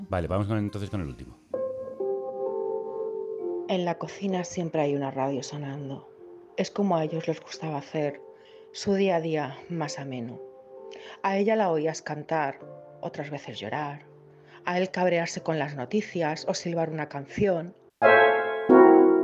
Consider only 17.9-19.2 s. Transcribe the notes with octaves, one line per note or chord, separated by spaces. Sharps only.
A4 C5 C#5 E5 F5 G#5
C4 E4 F#4 A#4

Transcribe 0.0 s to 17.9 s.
Vale, vamos con- entonces con el último. En la cocina siempre hay una radio sonando. Es como a ellos les gustaba hacer su día a día más ameno. A ella la oías cantar, otras veces llorar, a él cabrearse con las noticias o silbar una canción.